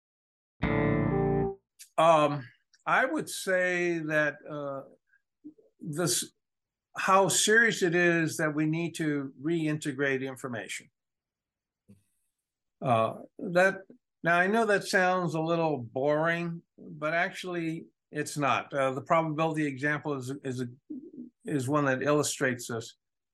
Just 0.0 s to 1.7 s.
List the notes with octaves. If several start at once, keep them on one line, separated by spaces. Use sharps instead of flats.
A#1 A2 D3
G4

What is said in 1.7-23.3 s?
Um, I would say that uh, this how serious it is that we need to reintegrate information. Uh, that now I know that sounds a little boring, but actually it's not. Uh, the probability example is is a, is one that illustrates this.